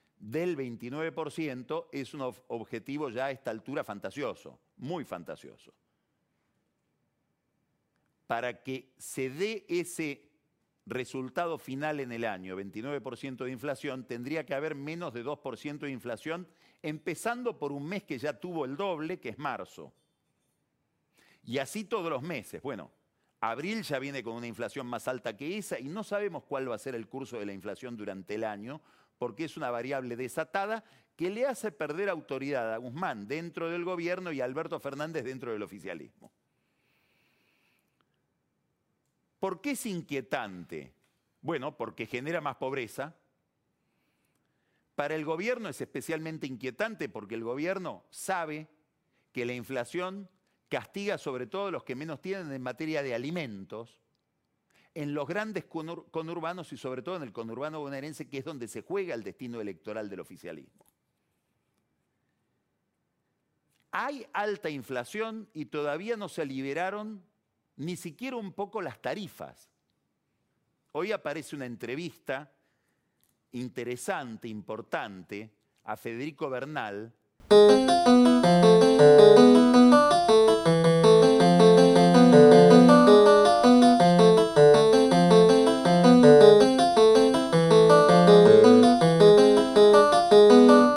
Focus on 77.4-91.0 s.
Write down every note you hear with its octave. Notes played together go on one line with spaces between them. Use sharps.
G#3
C4
F4
B3
E4
F3
A3
C4
D3
G#3
B3
E4
B3
D4
F4
A3
E4
E3
E3
A3
C4
F3
A3
C4
F3
B3
D3
F3
B3
D4
G#3
D4
F4
B3
F4
F3
A3
E4
D3
A3
C4
F3
A3
C4
E4
F3
B3
D3
G#3
C4
F4
A3
C4
E4
E3
A3
D4
F3
G#3
A2
B3
F4
E3
G#3
C4
E4
G#3
D4
F4
G#3
B3
D4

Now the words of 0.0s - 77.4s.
del 29% es un objetivo ya a esta altura fantasioso, muy fantasioso. Para que se dé ese resultado final en el año, 29% de inflación, tendría que haber menos de 2% de inflación, empezando por un mes que ya tuvo el doble, que es marzo. Y así todos los meses. Bueno, abril ya viene con una inflación más alta que esa y no sabemos cuál va a ser el curso de la inflación durante el año, porque es una variable desatada que le hace perder autoridad a Guzmán dentro del gobierno y a Alberto Fernández dentro del oficialismo. ¿Por qué es inquietante? Bueno, porque genera más pobreza. Para el gobierno es especialmente inquietante porque el gobierno sabe que la inflación castiga sobre todo a los que menos tienen en materia de alimentos en los grandes conurbanos y sobre todo en el conurbano bonaerense, que es donde se juega el destino electoral del oficialismo. Hay alta inflación y todavía no se liberaron ni siquiera un poco las tarifas. Hoy aparece una entrevista interesante, importante, a Federico Bernal,